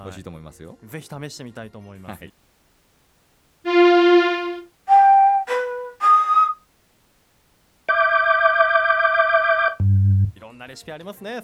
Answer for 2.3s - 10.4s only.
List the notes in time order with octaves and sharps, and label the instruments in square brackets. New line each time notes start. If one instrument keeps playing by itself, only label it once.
[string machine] F4
[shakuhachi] G5
B4
D#6
[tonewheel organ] E5 D6 G6
G2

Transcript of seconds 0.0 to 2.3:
美味しいと思いますよ。ぜひ試してみたいと思います、はい。